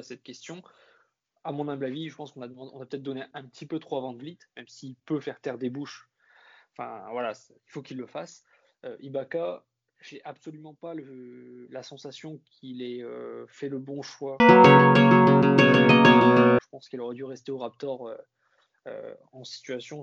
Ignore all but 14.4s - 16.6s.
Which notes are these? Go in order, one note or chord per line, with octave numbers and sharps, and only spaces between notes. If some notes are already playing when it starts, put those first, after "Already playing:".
Already playing: A#3 B4
F#3
C#3 C#5
C#3
A#3 C#5
F#3
C#3
C#3
B2 C#5
A#3 C#5
A#3 D#5
B2 C#5
B2
A#3